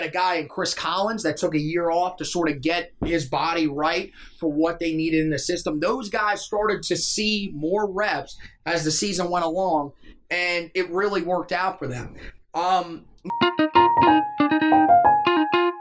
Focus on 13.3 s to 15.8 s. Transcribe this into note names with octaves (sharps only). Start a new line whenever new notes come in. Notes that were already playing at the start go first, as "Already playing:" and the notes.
Already playing: A#5
F4
D#4
F4 A#5
A#5
F4
D#4 G#5
D4
D#4
D#4
G5
F5
G#5
F4
D#4
F4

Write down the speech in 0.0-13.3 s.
a guy in Chris Collins that took a year off to sort of get his body right for what they needed in the system. Those guys started to see more reps as the season went along, and it really worked out for them. Um, you